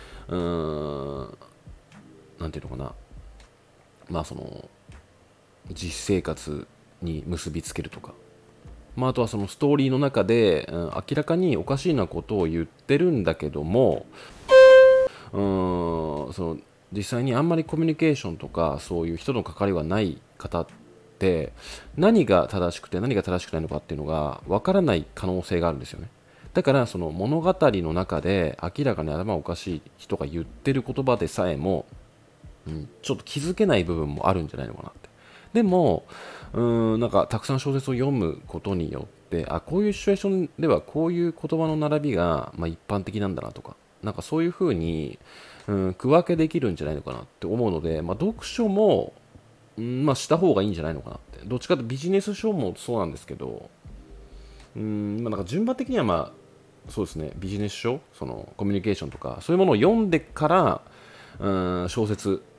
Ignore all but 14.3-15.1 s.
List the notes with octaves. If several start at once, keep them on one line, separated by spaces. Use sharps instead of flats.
C5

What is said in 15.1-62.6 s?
うーんその実際にあんまりコミュニケーションとかそういう人の関わりはない方って何が正しくて何が正しくないのかっていうのが分からない可能性があるんですよね。だからその物語の中で明らかに頭おかしい人が言ってる言葉でさえも、うん、ちょっと気づけない部分もあるんじゃないのかなって。でもうんなんかたくさん小説を読むことによってあこういうシチュエーションではこういう言葉の並びが、まあ、一般的なんだなとかなんかそういうふうにうん、区分けできるんじゃないのかなって思うので、まあ、読書も、うんまあ、した方がいいんじゃないのかなって。どっちかというとビジネス書もそうなんですけどうんまあ、なんか順番的にはまあそうですね。ビジネス書そのコミュニケーションとかそういうものを読んでからうん小説